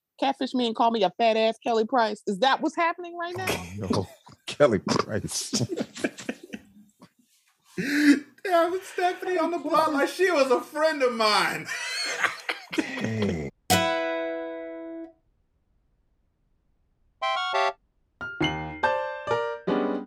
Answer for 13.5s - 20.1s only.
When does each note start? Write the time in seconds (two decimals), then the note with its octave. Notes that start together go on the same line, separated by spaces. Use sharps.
13.70 E4 B4 E5 F#5
17.22 E5 G5 C6
17.36 F#5 C#6 F6
17.54 G4 C#5 E5 F5 A5
18.21 F6
18.41 D#2 C7 F#7
18.83 C5 D5 A5 G6
19.27 A#4 D5
19.67 G3 G#3 B3 C#4 D4